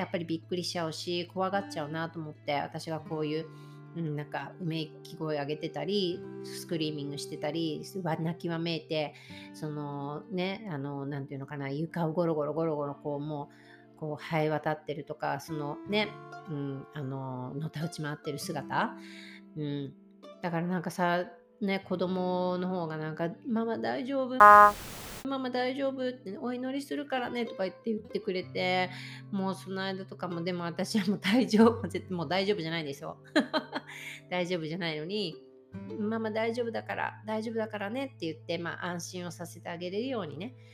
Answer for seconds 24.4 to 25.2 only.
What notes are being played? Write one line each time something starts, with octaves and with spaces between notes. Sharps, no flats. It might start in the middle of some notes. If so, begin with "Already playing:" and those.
Already playing: G#3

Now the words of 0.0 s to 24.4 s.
やっぱりびっくりしちゃうし怖がっちゃうなと思って私がこういう、うん、なんかうめき声上げてたりスクリーミングしてたり泣きわめいてそのねあの何て言うのかな床をゴロゴロゴロゴロこうもうこう生え渡ってるとかそのねうん、あののたうち回ってる姿、うん、だからなんかさね、子供の方がなんか「ママ大丈夫？